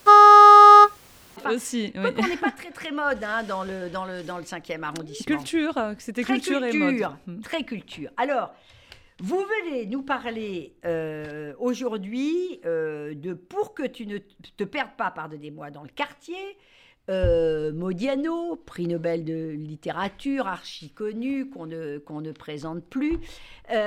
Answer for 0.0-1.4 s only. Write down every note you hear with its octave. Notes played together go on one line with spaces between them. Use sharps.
G#4